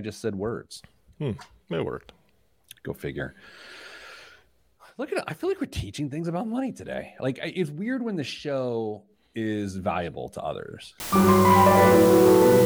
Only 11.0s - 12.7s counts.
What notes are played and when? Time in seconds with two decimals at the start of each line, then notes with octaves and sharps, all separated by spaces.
11.12 G2 F#3 D6
11.28 C6
11.45 B5
11.55 G5
11.66 D5
11.77 A2 F#3 B4
11.93 E4
12.10 F#4
12.25 A4
12.42 B2 G3 B4